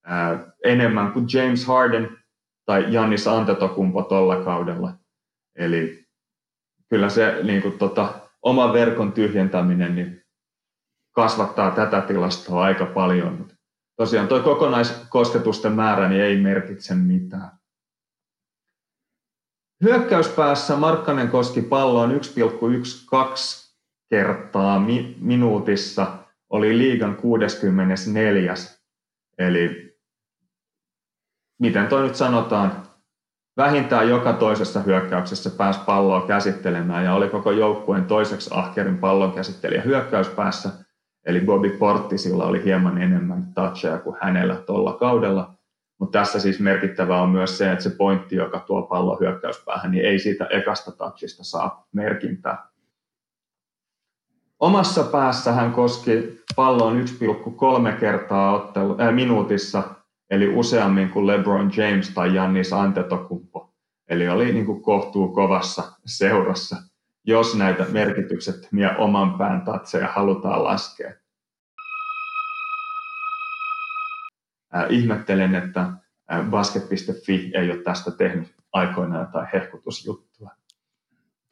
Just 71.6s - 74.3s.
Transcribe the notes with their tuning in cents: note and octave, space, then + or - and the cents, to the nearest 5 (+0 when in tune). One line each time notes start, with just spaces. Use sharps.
D#6 +35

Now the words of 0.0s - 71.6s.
Enemmän kuin James Harden tai Jannis Antetokumpo tuolla kaudella. Eli kyllä se niin kuin, tota, oman verkon tyhjentäminen niin kasvattaa tätä tilastoa aika paljon. Tosiaan tuo kokonaiskosketusten määrä niin ei merkitse mitään. Hyökkäyspäässä Markkanen koski palloon 1,12 kertaa mi- minuutissa, oli liigan 64. Eli miten toi nyt sanotaan, vähintään joka toisessa hyökkäyksessä pääsi palloa käsittelemään ja oli koko joukkueen toiseksi ahkerin pallon käsittelijä hyökkäyspäässä. Eli Bobby Portisilla oli hieman enemmän toucheja kuin hänellä tuolla kaudella. Mutta tässä siis merkittävää on myös se, että se pointti, joka tuo pallo hyökkäyspäähän, niin ei siitä ekasta touchista saa merkintää. Omassa päässä hän koski pallon 1,3 kertaa ottelu, äh, minuutissa, eli useammin kuin LeBron James tai Jannis Antetokumpo. Eli oli niin kuin kohtuu kovassa seurassa, jos näitä merkityksettömiä oman pään tatseja halutaan laskea.